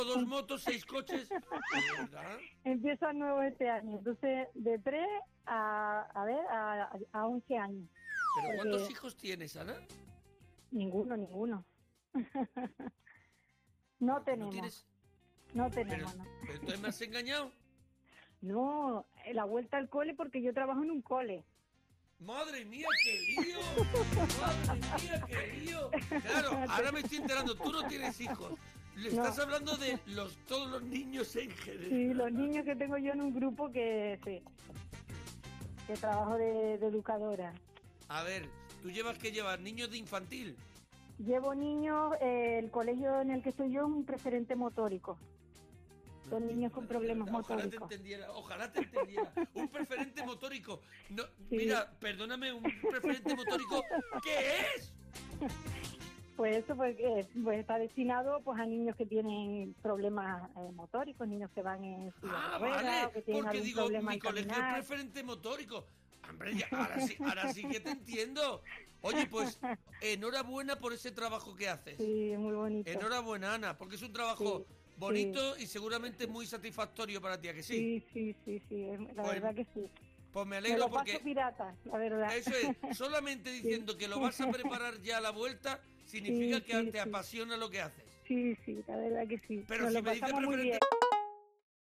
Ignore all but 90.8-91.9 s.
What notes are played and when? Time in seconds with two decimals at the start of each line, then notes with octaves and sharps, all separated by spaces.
90.82 C#5
90.92 A#4
91.02 B4
91.12 G#4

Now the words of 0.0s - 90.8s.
dos motos, seis coches. Empieza nuevo este año. Entonces, de 3 a, a ver, a, a 11 años. ¿Pero cuántos hijos tienes, Ana? Ninguno, ninguno. no ¿No tenemos, tienes? no Pero, tenemos, no. pero entonces me has engañado. No, la vuelta al cole porque yo trabajo en un cole. ¡Madre mía, qué lío! ¡Madre mía, qué lío! Claro, ahora me estoy enterando, tú no tienes hijos. Le No. estás hablando de los todos los niños en general. Sí, los niños que tengo yo en un grupo que sí, que trabajo de, de educadora. A ver, tú llevas que llevas niños de infantil. Llevo niños, eh, el colegio en el que estoy yo es un preferente motórico. Son niños con problemas Ojalá te motóricos. entendiera, ojalá te entendiera. Un preferente motórico. No, Sí. Mira, perdóname, un preferente motórico, ¿qué es? Pues eso pues, eh, pues está destinado pues a niños que tienen problemas eh, motóricos, niños que van en Ah, vale, que tienen porque algún digo, problema mi colegio es preferente motórico. Hombre, ya, ahora, sí, ahora sí que te entiendo. Oye, pues enhorabuena por ese trabajo que haces. Sí, muy bonito. Enhorabuena, Ana, porque es un trabajo Sí, bonito y seguramente muy satisfactorio para ti, ¿a que sí? Sí, sí, sí, la Pues, verdad que sí. Pues me Me alegro lo paso porque pirata, la verdad. eso es, solamente diciendo que lo vas a preparar ya a la vuelta significa Sí, que sí, te apasiona lo que haces. Sí, sí, la verdad que sí. Pero Nos si me dices preferente